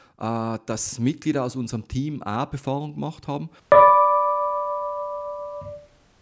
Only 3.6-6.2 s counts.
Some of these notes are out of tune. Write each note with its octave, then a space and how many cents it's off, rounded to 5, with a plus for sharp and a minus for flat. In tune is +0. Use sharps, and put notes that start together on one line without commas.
D5 -10 B5 +0 D6 +0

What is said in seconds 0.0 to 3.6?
äh, dass Mitglieder aus unserem Team auch Befahrung gemacht haben.